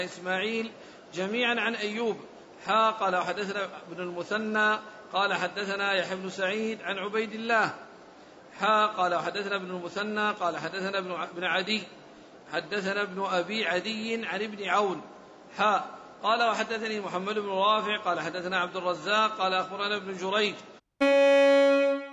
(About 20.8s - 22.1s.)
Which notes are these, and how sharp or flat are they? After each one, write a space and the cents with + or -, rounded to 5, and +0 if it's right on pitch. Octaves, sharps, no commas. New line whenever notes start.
C#4 +5